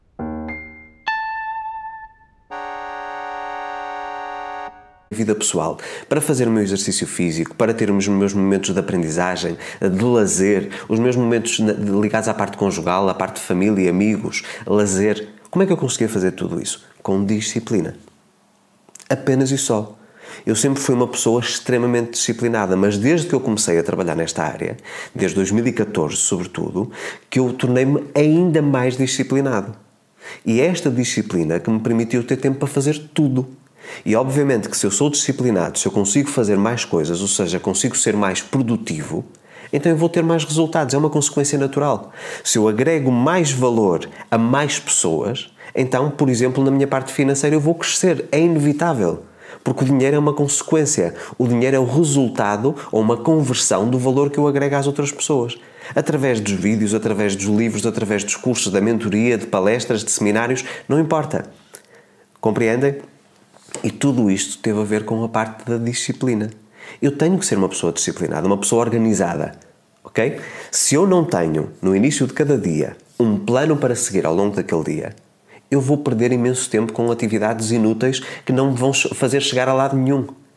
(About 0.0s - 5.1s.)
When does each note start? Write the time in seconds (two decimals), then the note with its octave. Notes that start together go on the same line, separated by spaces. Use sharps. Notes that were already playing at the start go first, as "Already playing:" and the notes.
0.19 D#2
0.48 C7
1.08 A5
2.51 D4 G#4 C#5 F#5 G5 A#5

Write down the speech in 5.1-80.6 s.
vida pessoal? Para fazer o meu exercício físico, para ter os meus momentos de aprendizagem, de lazer, os meus momentos ligados à parte conjugal, à parte de família, amigos, lazer. Como é que eu conseguia fazer tudo isso? Com disciplina. Apenas e só. Eu sempre fui uma pessoa extremamente disciplinada, mas desde que eu comecei a trabalhar nesta área, desde 2014 sobretudo, que eu tornei-me ainda mais disciplinado. E é esta disciplina que me permitiu ter tempo para fazer tudo. E obviamente que se eu sou disciplinado, se eu consigo fazer mais coisas, ou seja, consigo ser mais produtivo, então eu vou ter mais resultados. É uma consequência natural. Se eu agrego mais valor a mais pessoas, então, por exemplo, na minha parte financeira eu vou crescer. É inevitável. Porque o dinheiro é uma consequência. O dinheiro é o resultado ou uma conversão do valor que eu agrego às outras pessoas. Através dos vídeos, através dos livros, através dos cursos, da mentoria, de palestras, de seminários, não importa. Compreendem? E tudo isto teve a ver com a parte da disciplina. Eu tenho que ser uma pessoa disciplinada, uma pessoa organizada. Ok? Se eu não tenho, no início de cada dia, um plano para seguir ao longo daquele dia, eu vou perder imenso tempo com atividades inúteis que não me vão fazer chegar a lado nenhum.